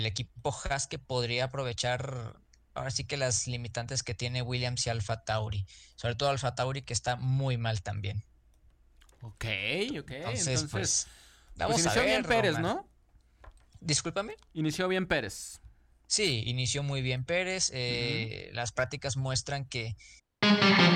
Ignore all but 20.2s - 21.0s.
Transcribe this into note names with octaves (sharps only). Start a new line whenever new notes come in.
G#3
G3
F3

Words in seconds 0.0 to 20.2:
el equipo Haas que podría aprovechar ahora sí que las limitantes que tiene Williams y Alfa Tauri. Sobre todo Alfa Tauri que está muy mal también. Ok, ok. Entonces, pues, pues, vamos inició bien Pérez, ¿no? Discúlpame. Inició bien Pérez. Sí, inició muy bien Pérez. Eh, las prácticas muestran que,